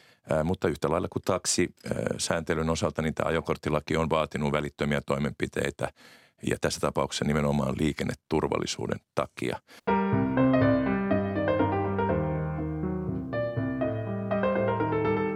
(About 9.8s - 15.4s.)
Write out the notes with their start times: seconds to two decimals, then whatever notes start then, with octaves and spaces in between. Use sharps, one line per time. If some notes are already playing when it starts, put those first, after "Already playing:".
9.87 G3 A#4
10.12 C2
10.37 C3 C5
10.53 D#5
10.61 C2 D5
10.86 G3
11.11 G2 D#5
11.35 D#3 D5
11.48 C5
11.59 G2 A#4
11.72 G4
11.84 G3
11.98 A#4
12.09 D#2 C5
12.33 D#3
12.58 D#2
12.83 F#3
13.07 C2
13.32 A#2 D5
13.57 C2
13.81 A2 D#5
14.07 G3
14.31 G3 D#5
14.43 C5
14.55 A2 C5
14.68 A#4
14.80 D#3 A#4
14.92 A4
15.05 G3 A4
15.17 A4